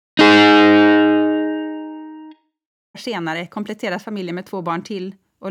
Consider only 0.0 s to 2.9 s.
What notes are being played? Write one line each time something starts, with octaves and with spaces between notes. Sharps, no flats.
D#4 G#4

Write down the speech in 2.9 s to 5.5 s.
senare kompletteras familjen med två barn till och